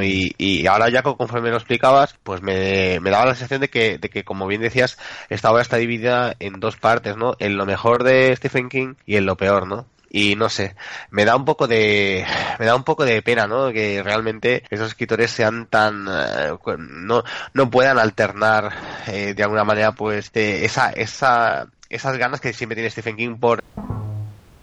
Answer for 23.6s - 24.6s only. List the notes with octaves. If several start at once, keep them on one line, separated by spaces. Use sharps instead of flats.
G#3
B3
G#2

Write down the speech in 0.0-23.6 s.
Y, y ahora ya conforme lo explicabas, pues me, me daba la sensación de que, de que, como bien decías, esta obra está dividida en dos partes, ¿no? En lo mejor de Stephen King y en lo peor, ¿no? y no sé, me da un poco de me da un poco de pena, ¿no? Que realmente esos escritores sean tan eh, no no puedan alternar eh, de alguna manera pues esa esa esas ganas que siempre tiene Stephen King por